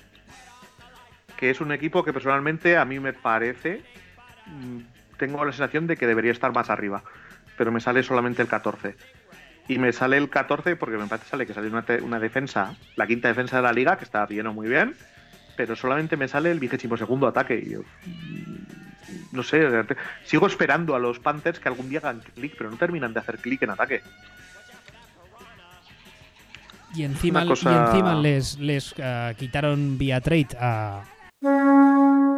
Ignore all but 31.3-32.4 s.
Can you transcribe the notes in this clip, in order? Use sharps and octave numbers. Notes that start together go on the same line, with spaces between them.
C#4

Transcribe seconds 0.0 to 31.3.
Que es un equipo que personalmente a mí me parece. Tengo la sensación de que debería estar más arriba. Pero me sale solamente el 14. Y me sale el 14 porque me parece sale que sale una, defensa, la quinta defensa de la liga, que está bien o muy bien. Pero solamente me sale el vigésimo segundo ataque. Y yo, mm, no sé, sigo esperando a los Panthers que algún día hagan clic, pero no terminan de hacer clic en ataque. Y encima, Una cosa- y encima les, les ah, quitaron vía trade a,